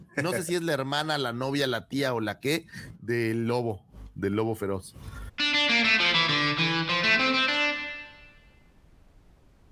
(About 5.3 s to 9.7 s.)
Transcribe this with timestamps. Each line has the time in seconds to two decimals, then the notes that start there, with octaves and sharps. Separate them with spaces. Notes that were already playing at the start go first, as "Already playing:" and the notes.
5.40 D4
5.54 D4
5.70 A#3
5.84 A3
6.00 F3
6.14 E3
6.29 D3
6.59 E3
6.89 F3
7.04 A3
7.19 C4
7.34 C4
7.48 D4